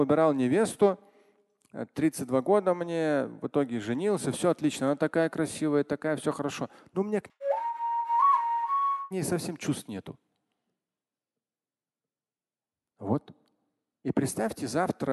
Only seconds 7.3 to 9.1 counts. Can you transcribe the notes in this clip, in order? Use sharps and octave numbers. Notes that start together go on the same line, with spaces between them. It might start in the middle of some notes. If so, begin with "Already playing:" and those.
C#5
A5
A#5
A#5
A#5
C#6
A#5
C#6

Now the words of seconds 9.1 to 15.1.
ней совсем чувств нету. Вот. И представьте, завтра